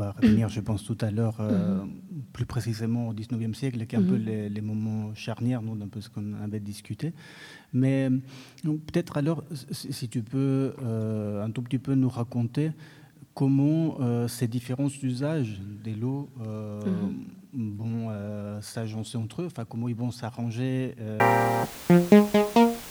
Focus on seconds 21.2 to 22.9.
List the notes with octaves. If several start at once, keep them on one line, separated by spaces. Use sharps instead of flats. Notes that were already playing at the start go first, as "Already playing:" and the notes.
Already playing: A#2 G3 C4 G4 A#4
F3
G#3
G#3
A#3